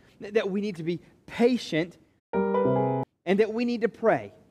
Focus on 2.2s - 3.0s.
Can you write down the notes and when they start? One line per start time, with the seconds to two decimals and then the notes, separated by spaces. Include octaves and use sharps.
2.33 G3 A#4
2.54 B4
2.65 C3
2.76 G#4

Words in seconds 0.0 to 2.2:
that we need to be patient,